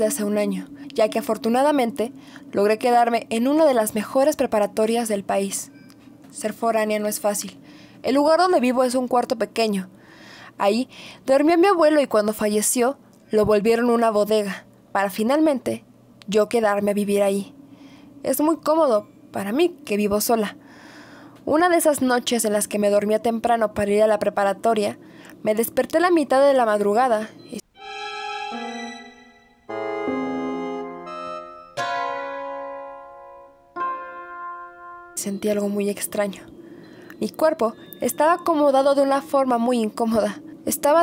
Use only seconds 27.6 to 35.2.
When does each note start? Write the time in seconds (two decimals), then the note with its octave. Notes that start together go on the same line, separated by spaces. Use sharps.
27.78 G#4 G5 G#5 E6
28.52 A#3 B3 B6
29.69 A2 G#4 C6
30.07 E2 C4
30.52 F3
31.06 D#5 E6
31.77 C#4 F4 B4 C#5
33.76 F4 C5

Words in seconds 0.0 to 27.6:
hace un año, ya que afortunadamente logré quedarme en una de las mejores preparatorias del país. Ser foránea no es fácil. El lugar donde vivo es un cuarto pequeño. Ahí dormía mi abuelo y cuando falleció lo volvieron una bodega, para finalmente yo quedarme a vivir ahí. Es muy cómodo para mí que vivo sola. Una de esas noches en las que me dormía temprano para ir a la preparatoria, me desperté la mitad de la madrugada y